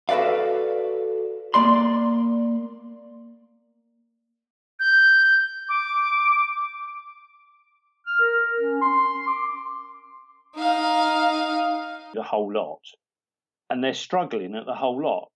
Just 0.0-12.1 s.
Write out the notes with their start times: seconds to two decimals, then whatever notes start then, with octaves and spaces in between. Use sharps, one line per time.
0.09 F#4 A4 B4 D5 F5
1.54 A#3 D5 C6
4.80 G6
5.69 D6
8.06 F6
8.20 A#4
8.60 C#4
8.82 C6
9.27 D6
10.56 D#4 F5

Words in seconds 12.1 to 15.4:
the whole lot and they're struggling at the whole lot.